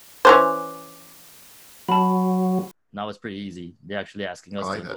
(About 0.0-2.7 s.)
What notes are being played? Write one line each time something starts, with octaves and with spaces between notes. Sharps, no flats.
E3 C#4 C5 D6 F#6 F7
F#3 A5 B5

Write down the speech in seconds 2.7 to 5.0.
Now it's pretty easy. They're actually asking us like to that.